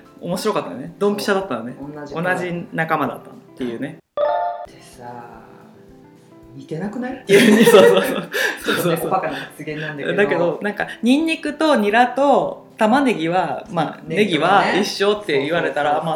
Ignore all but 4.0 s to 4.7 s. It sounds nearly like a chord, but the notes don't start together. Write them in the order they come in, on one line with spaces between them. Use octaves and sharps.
D5 D#5 A5 F5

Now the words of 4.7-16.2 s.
でさ似てなくない？いやそうそうそう。ちょっとねおバカな発言なんだけど。だけどなんかニンニクとニラと玉ねぎはまあネネギは一緒って言われたらそうそうそうそう。